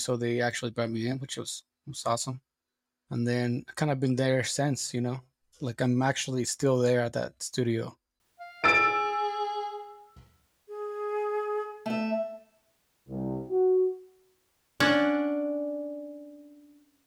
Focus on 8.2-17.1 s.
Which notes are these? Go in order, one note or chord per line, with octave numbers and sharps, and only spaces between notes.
F5
G#4 E6 A6 D7
G#4
A3 E5
C2
F#4
C#4 D4 D5 F#5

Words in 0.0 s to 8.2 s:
So they actually brought me in, which was was awesome. And then I kind of been there since. You know, like I'm actually still there at that studio.